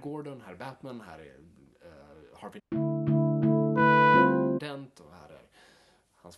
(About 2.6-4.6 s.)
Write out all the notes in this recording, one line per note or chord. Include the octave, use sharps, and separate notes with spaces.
D3 A3 E4
D3 A3 E4
D3 A3 E4
D3 A3 E4 B4
G3 C4 F4 C5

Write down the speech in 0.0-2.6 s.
Gordon, här är Batman, här är uh, Harvey